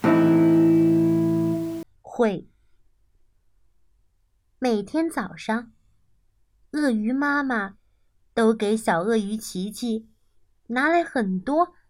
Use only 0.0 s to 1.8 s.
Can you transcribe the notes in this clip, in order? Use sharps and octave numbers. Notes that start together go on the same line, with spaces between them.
A2 E3 C4 D#4 E4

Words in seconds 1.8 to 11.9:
会每天早上，鳄鱼妈妈都给小鳄鱼琪琪拿来很多